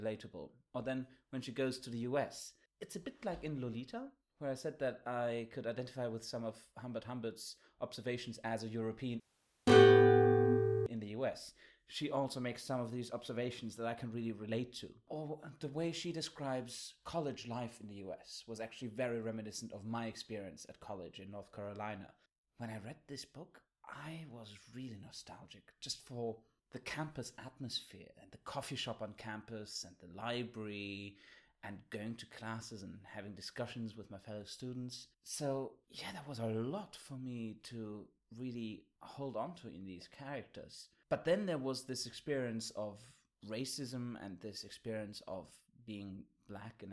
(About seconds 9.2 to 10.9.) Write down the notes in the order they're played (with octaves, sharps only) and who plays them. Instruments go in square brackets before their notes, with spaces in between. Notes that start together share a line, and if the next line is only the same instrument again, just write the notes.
[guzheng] A2 G4 F#5 [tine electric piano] B3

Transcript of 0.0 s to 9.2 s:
relatable. Or then when she goes to the U.S., it's a bit like in Lolita, where I said that I could identify with some of Humbert Humbert's observations as a European